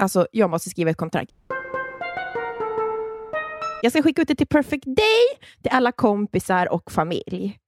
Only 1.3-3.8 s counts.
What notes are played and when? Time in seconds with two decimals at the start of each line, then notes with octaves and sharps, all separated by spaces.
1.50 C5
1.74 C5
2.01 F5
2.17 F#5
2.35 A#4
2.60 A4
2.78 A4
3.33 D#5
3.62 E6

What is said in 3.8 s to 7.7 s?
Jag ska skicka ut det till Perfect Day, till alla kompisar och familj.